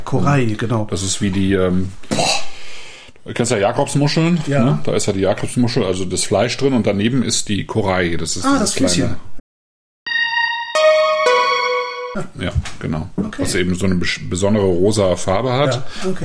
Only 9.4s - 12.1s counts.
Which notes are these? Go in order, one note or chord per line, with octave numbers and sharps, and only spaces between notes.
A#5
D#5 C#6
B4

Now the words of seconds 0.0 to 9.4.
Korei, genau. Das ist wie die, ähm, du kennst ja Jakobsmuscheln, Ja. Ne? da ist ja die Jakobsmuschel, also das Fleisch drin und daneben ist die Korei. Das ist Ah, das kleine,